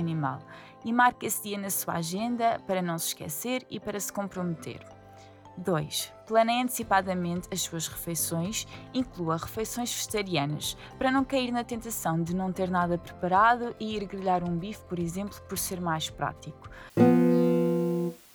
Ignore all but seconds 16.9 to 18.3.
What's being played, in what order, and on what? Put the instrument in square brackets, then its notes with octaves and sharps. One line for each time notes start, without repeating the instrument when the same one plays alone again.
[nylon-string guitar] F3 B3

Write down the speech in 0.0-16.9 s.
animal e marque esse dia na sua agenda para não se esquecer e para se comprometer. 2. Planeie antecipadamente as suas refeições, inclua refeições vegetarianas, para não cair na tentação de não ter nada preparado e ir grelhar um bife, por exemplo, por ser mais prático.